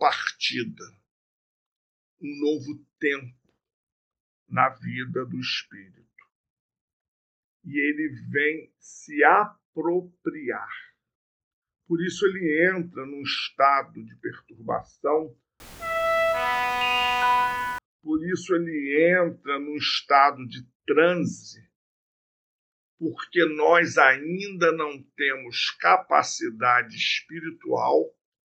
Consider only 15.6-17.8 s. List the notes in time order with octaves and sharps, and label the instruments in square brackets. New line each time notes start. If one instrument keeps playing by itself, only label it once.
[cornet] E5
B3
[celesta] D#7 F7
B5 F#6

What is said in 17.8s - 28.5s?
por isso ele entra num estado de transe, porque nós ainda não temos capacidade espiritual